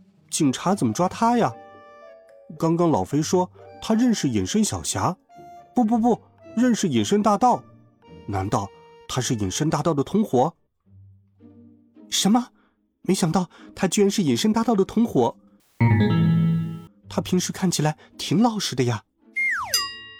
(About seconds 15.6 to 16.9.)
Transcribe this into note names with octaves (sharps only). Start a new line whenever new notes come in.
A#2
G#2
G#3
E3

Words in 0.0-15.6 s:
警察怎么抓他呀？”刚刚老肥说他认识隐身小侠，不不不，认识隐身大盗，难道？他是隐身大盗的同伙。什么？没想到他居然是隐身大盗的同伙。